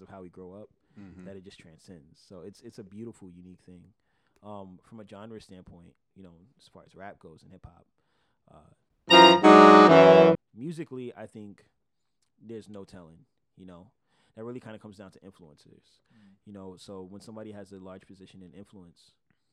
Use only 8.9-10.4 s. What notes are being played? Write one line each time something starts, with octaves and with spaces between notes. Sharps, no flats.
F#2 E3 F3 A#5
F#3 G#3 D4 D#4
F#2 E3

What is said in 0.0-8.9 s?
of how we grow up Mm-hmm. that it just transcends. So it's it's a beautiful, unique thing. Um, from a genre standpoint, you know, as far as rap goes and hip hop, uh,